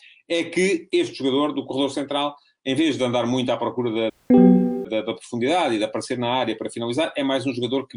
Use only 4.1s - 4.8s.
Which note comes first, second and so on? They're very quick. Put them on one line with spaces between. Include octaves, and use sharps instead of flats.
B3 G4 F#3